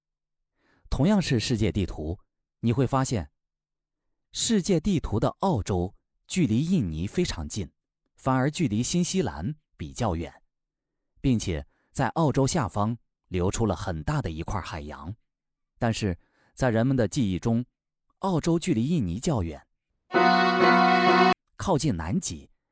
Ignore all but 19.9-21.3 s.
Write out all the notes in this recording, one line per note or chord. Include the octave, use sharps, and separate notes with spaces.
F#3 B3 F4 F#4 B4 F5
F#3 B3 F4 F#4 B4 F5
F#3 B3 F4 B4 F5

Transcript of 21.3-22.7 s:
靠近南极，